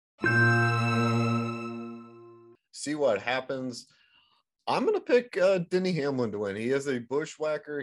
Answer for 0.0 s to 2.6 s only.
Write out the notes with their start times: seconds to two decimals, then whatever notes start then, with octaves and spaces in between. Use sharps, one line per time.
0.24 A#2 F4 E6 G6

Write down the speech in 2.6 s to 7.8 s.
see what happens. I'm going to pick uh, Denny Hamlin to win. He is a bushwhacker.